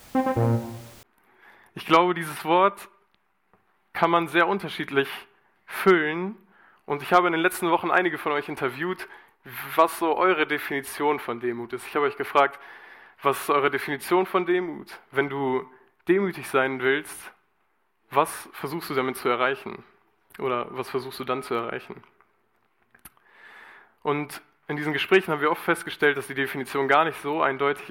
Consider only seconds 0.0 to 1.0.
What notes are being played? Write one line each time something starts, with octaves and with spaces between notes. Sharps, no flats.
C4
C4
A#2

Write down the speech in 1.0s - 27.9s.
Ich glaube, dieses Wort kann man sehr unterschiedlich füllen. Und ich habe in den letzten Wochen einige von euch interviewt, was so eure Definition von Demut ist. Ich habe euch gefragt, was ist eure Definition von Demut? Wenn du demütig sein willst, was versuchst du damit zu erreichen? Oder was versuchst du dann zu erreichen? Und in diesen Gesprächen haben wir oft festgestellt, dass die Definition gar nicht so eindeutig